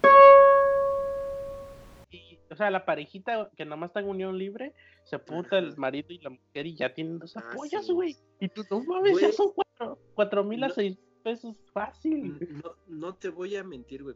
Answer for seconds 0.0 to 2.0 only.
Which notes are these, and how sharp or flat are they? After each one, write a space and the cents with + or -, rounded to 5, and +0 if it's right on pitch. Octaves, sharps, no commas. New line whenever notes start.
C#5 -5